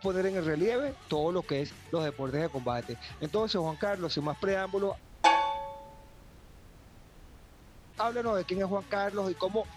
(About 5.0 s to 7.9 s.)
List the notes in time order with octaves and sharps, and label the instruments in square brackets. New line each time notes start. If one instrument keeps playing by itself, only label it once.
[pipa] C#5 F#5 G#5 A5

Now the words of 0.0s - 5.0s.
poner en el relieve todo lo que es los deportes de combate. Entonces, Juan Carlos, sin más preámbulos,